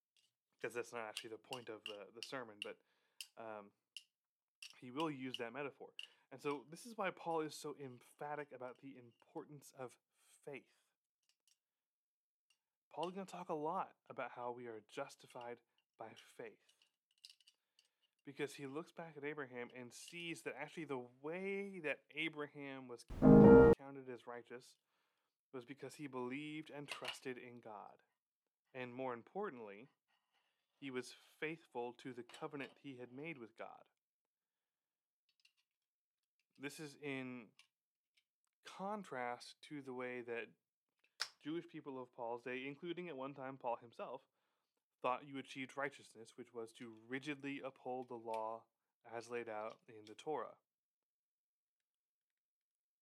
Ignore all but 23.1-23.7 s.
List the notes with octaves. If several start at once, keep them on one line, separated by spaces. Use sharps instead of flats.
C3 D#3 G#3
C2 A#4